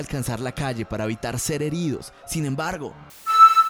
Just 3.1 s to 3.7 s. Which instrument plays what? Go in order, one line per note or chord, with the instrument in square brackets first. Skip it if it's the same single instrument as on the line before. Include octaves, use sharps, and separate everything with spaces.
[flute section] E6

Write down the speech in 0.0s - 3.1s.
alcanzar la calle para evitar ser heridos. Sin embargo,